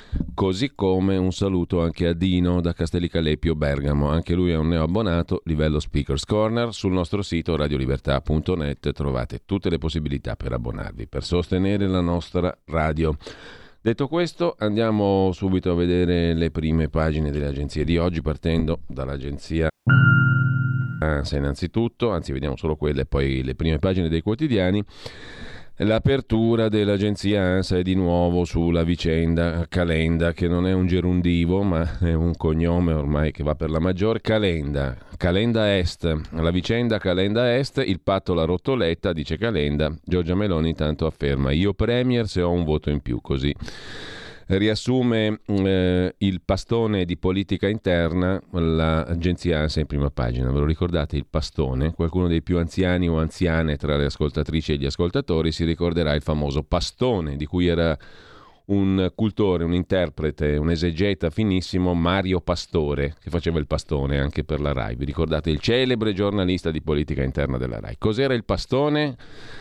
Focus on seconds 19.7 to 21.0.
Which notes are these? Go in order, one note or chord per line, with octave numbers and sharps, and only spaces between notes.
A2 C3 E3 F6 F#6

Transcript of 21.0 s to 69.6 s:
ANSA innanzitutto, anzi vediamo solo quelle e poi le prime pagine dei quotidiani. L'apertura dell'agenzia ANSA è di nuovo sulla vicenda Calenda, che non è un gerundivo, ma è un cognome ormai che va per la maggiore. Calenda, Calenda Est, la vicenda Calenda Est, il patto l'ha rotto Letta, dice Calenda. Giorgia Meloni intanto afferma, io Premier se ho un voto in più, così riassume eh, il pastone di politica interna l'agenzia ANSA in prima pagina. Ve lo ricordate il pastone? Qualcuno dei più anziani o anziane tra le ascoltatrici e gli ascoltatori si ricorderà il famoso pastone di cui era un cultore, un interprete, un esegeta finissimo, Mario Pastore, che faceva il pastone anche per la RAI. Vi ricordate il celebre giornalista di politica interna della RAI? Cos'era il pastone?